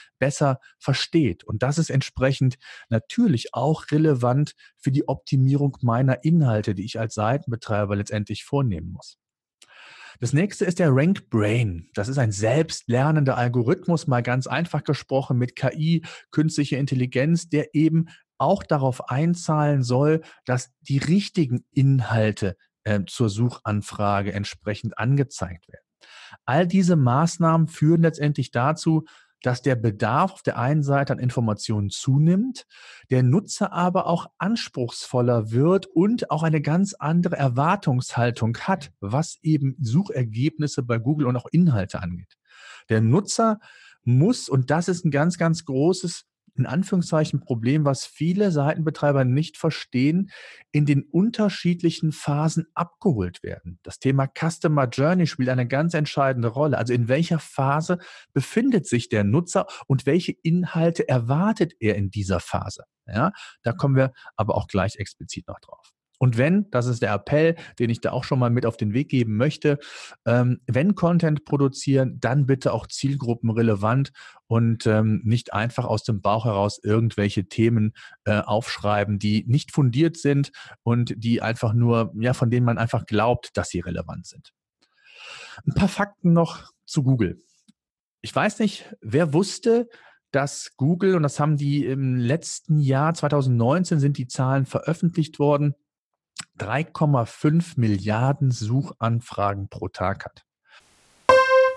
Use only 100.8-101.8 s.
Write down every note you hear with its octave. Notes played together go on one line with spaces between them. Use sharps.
C5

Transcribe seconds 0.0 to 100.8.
besser versteht. Und das ist entsprechend natürlich auch relevant für die Optimierung meiner Inhalte, die ich als Seitenbetreiber letztendlich vornehmen muss. Das nächste ist der Rank Brain. Das ist ein selbstlernender Algorithmus, mal ganz einfach gesprochen mit KI, künstliche Intelligenz, der eben auch darauf einzahlen soll, dass die richtigen Inhalte äh, zur Suchanfrage entsprechend angezeigt werden. All diese Maßnahmen führen letztendlich dazu, dass der Bedarf auf der einen Seite an Informationen zunimmt, der Nutzer aber auch anspruchsvoller wird und auch eine ganz andere Erwartungshaltung hat, was eben Suchergebnisse bei Google und auch Inhalte angeht. Der Nutzer muss, und das ist ein ganz, ganz großes in Anführungszeichen Problem, was viele Seitenbetreiber nicht verstehen, in den unterschiedlichen Phasen abgeholt werden. Das Thema Customer Journey spielt eine ganz entscheidende Rolle. Also in welcher Phase befindet sich der Nutzer und welche Inhalte erwartet er in dieser Phase? Ja, da kommen wir aber auch gleich explizit noch drauf. Und wenn, das ist der Appell, den ich da auch schon mal mit auf den Weg geben möchte, ähm, wenn Content produzieren, dann bitte auch zielgruppenrelevant und ähm, nicht einfach aus dem Bauch heraus irgendwelche Themen äh, aufschreiben, die nicht fundiert sind und die einfach nur, ja, von denen man einfach glaubt, dass sie relevant sind. Ein paar Fakten noch zu Google. Ich weiß nicht, wer wusste, dass Google, und das haben die im letzten Jahr, 2019 sind die Zahlen veröffentlicht worden, 3,5 Milliarden Suchanfragen pro Tag hat.